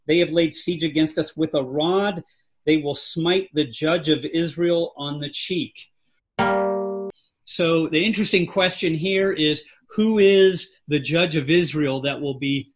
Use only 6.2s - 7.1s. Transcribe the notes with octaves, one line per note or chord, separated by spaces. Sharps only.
G3 A#3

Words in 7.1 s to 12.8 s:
So the interesting question here is who is the judge of Israel that will be